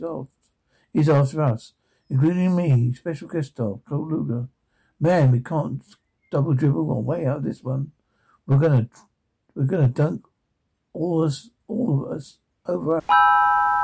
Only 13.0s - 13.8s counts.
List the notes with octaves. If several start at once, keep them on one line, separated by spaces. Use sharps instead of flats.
G#5 B5 E6 G6